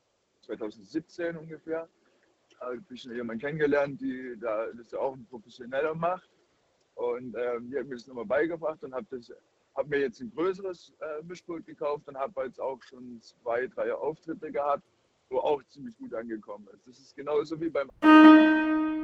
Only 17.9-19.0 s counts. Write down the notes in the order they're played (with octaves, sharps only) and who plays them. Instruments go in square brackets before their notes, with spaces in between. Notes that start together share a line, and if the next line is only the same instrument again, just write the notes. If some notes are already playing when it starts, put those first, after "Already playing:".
[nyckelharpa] D#4